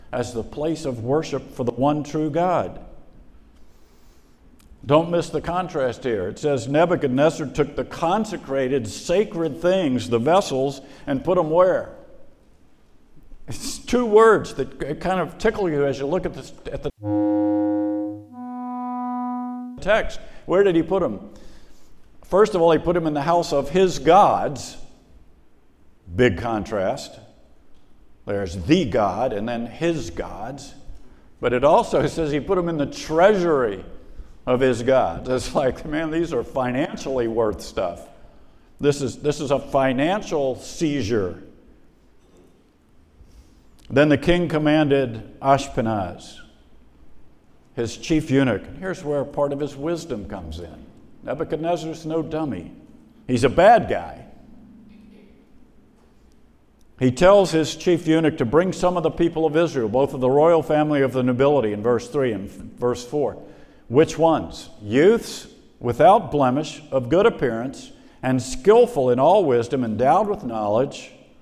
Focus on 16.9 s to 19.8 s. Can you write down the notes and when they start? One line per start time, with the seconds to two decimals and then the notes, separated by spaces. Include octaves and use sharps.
17.00 G#2
18.26 B3